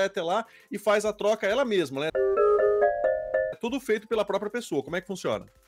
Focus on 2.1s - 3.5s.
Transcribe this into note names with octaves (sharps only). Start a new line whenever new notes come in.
G4 C5 D#5
G#4 A#4 D5
G#4 C5 D#5
D5 F5
C5 D#5
C5 D#5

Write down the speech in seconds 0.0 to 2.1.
até lá e faz a troca ela mesma, né?